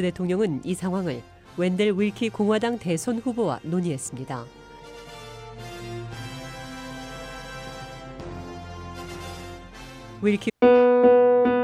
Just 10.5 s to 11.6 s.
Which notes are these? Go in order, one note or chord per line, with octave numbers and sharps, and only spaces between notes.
B3
B3
B3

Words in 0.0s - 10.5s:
대통령은 이 상황을 웬델 윌키 공화당 대선 후보와 논의했습니다. 윌키